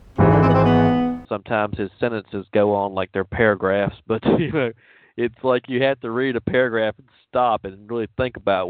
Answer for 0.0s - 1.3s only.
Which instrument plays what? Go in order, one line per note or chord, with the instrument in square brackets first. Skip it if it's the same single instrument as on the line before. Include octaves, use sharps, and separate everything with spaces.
[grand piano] G#1 G#2 E3 G#3 [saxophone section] C3
[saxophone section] D3
C4
B3
C4
B3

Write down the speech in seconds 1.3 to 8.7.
Sometimes his sentences go on like they're paragraphs, but you know, it's like you have to read a paragraph and stop and really think about